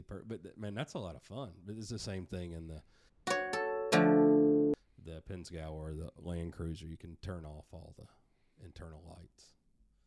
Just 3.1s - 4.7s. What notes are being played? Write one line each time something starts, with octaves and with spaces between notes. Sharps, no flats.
F#4 C#5
A4
D3 F3 A3